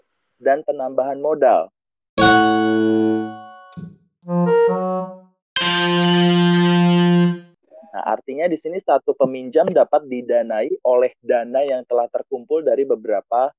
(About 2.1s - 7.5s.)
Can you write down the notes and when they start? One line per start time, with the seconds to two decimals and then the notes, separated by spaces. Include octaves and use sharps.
2.18 A2 C#5 F#5
4.25 F3
4.46 A#4
4.68 F#3
5.57 F3 C5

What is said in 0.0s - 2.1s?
dan penambahan modal.